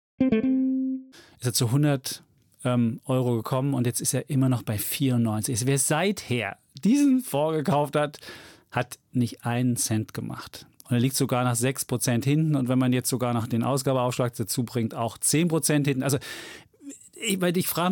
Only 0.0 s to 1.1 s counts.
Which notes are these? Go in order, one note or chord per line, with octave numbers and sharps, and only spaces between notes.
C4
A3
C4